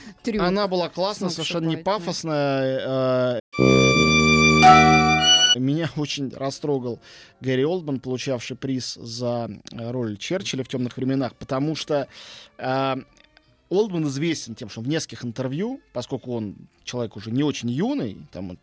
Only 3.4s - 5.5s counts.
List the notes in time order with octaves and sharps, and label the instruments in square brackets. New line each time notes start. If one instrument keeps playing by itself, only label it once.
[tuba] C2 [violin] D6
[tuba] D#2
[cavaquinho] F#4 E5
[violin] F#6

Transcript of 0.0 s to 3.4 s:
трюк. Она была классная, совершенно не пафосная.